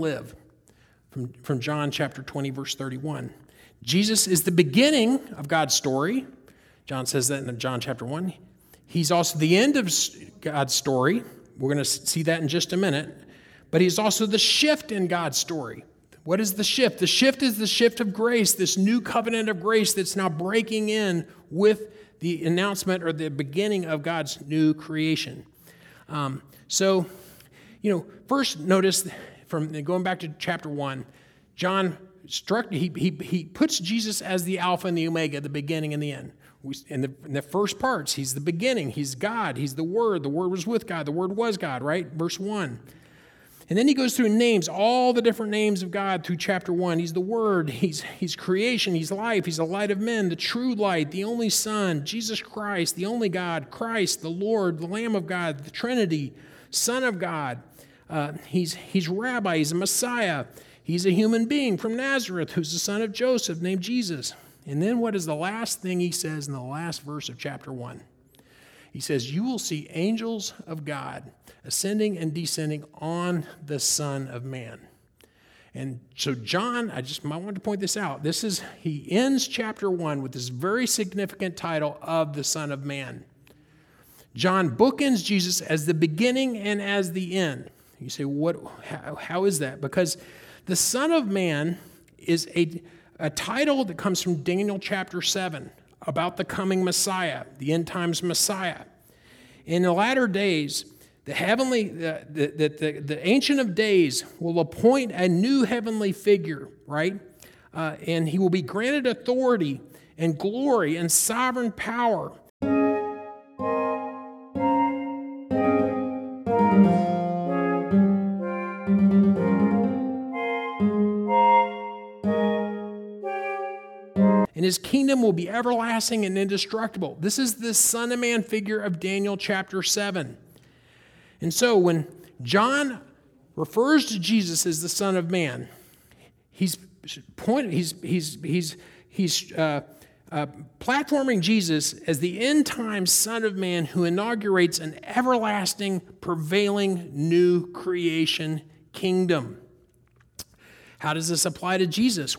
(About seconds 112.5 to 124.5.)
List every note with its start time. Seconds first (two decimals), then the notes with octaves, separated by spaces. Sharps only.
112.62 C#4 G#4 D#5 G#5
113.59 C4 A#4 D#5 G#5 C6
114.54 C#4 C5 F5 A#5
115.51 C4 G#4 D#5 G5
115.64 C#4
115.79 C4
116.46 A#3 D#4 A#4 F5
116.59 G#3
116.71 G3
116.84 F3
117.43 C#4 G#4 C#5
117.91 G3
118.39 F4 C5 G5
118.87 G3
118.99 G3
119.11 G3
119.23 G3
119.36 F3 C#4 F4 A#4
119.47 G3
119.60 G#3
119.71 A#3
119.83 C4
120.32 A#4 F5 G#5 C6
120.80 G#3
121.27 C5 F5 A#5 C#6
122.23 G#3 A#4 D#5 G#5 C#6
123.20 G4 C#5 G5
124.15 G3 D#4 G#4 C5 D#5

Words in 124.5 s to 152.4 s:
and his kingdom will be everlasting and indestructible. This is the Son of Man figure of Daniel chapter 7. And so when John refers to Jesus as the Son of Man. He's point, he's, he's, he's, he's uh, uh, platforming Jesus as the end time Son of Man who inaugurates an everlasting, prevailing new creation kingdom. How does this apply to Jesus?